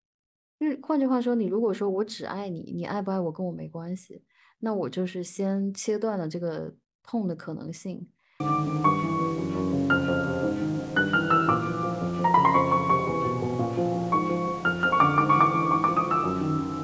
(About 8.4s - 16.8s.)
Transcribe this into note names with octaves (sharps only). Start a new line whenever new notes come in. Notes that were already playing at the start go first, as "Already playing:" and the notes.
Already playing: G#2 D3 D6
D#3
D#3
G2 C#6
E3
E3
F#2
F#2
C#3
F2 F6
F2
C3
G#2
D#3
D#3
G2 F#6
E3 F6
E3 E6
A#2 D6
F3
F3
F2
F2
A#5
C#3 B5
C6
F2 C#6
F2 C#6
C3 C#6
E2
B2
B2
A#2
F3
F3
G#2 C#6
F3
F3
F2 F6
F2 F6
C#6
D3 D6
G#2 D6
C#6
E3 D6
E3
G#2 C#6
D6
F3
D#6
F3 E6
F#2
D#3
D#3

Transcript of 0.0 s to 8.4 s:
就是换句话说，你如果说我只爱你，你爱不爱我跟我没关系，那我就是先切断了这个痛的可能性。